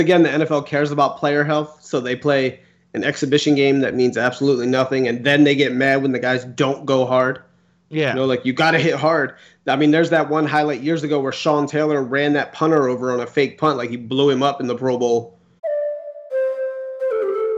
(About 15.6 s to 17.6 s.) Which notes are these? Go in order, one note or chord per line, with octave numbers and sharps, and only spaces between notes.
E5
D5
C5
C5
A4
G4
A4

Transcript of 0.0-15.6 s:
again the NFL cares about player health, so they play an exhibition game that means absolutely nothing, and then they get mad when the guys don't go hard. Yeah. You know, like you got to hit hard. I mean, there's that one highlight years ago where Sean Taylor ran that punter over on a fake punt, like he blew him up in the Pro Bowl,